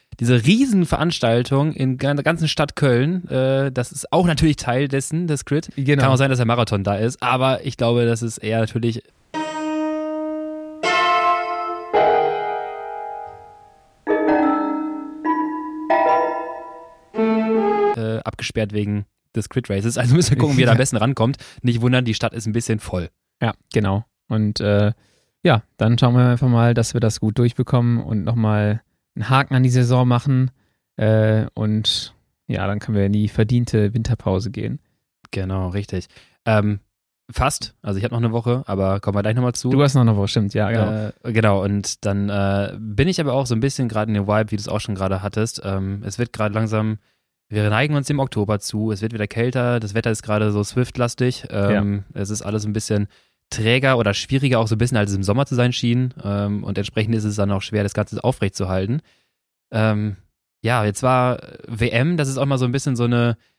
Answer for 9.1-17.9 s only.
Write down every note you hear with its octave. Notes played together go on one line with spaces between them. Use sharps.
D#4
F4 A4 E5
G#4 A#4 D#5 E5 F#5 G5
D#4 E4 G#4 A#4 D#5
C#4 D#4 D5 F#5 A#5
E6
D#4 F4 B5
E4 F4 D#5 E5 G5 A#5
B4 D#5 B5
A3
G#4